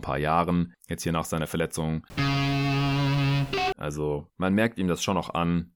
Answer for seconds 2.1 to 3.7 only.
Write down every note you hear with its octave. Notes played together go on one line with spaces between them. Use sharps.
C#3
G4 F#5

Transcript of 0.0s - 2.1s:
ein paar Jahren. Jetzt hier nach seiner Verletzung.